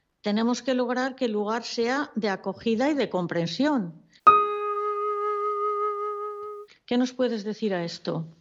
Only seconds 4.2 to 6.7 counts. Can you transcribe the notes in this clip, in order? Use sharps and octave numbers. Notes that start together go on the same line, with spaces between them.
G#4 D#6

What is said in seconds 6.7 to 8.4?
¿Qué nos puedes decir a esto?